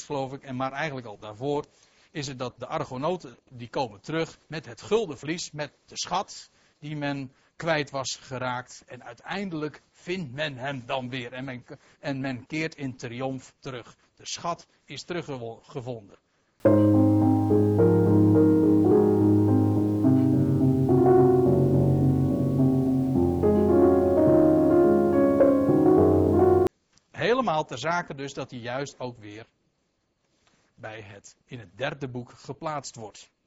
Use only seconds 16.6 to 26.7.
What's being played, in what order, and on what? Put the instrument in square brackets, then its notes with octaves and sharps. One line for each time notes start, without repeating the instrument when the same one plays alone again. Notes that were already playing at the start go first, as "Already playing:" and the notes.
[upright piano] G#2 C5
C4
C4
G#2 G#4
F3 A#4
G#2
G#2 A#4
G#2 G#4
F#4
G#2 G#4
G#2
C4
G#2
C3
F#1
C3
C3 F#4
F4
F#4
C3
F#1
F#1
C3
F#1
C3
C3
F2
G#3 G#4
F#4
C#4 F4
F#4
C#4
D#4
D#3 F4
C#4
F4
G#3
C#4 C#5
C#4 C5
D#3 F#4
F#4
F#2 G#4
G#3
F4
F#4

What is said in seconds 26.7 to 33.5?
Helemaal ter zake dus dat hij juist ook weer bij het in het derde boek geplaatst wordt.